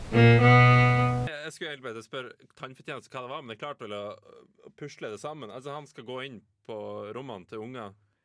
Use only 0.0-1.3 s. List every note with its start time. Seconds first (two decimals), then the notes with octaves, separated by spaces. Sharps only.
0.12 A#2 A#3
0.41 B2 B3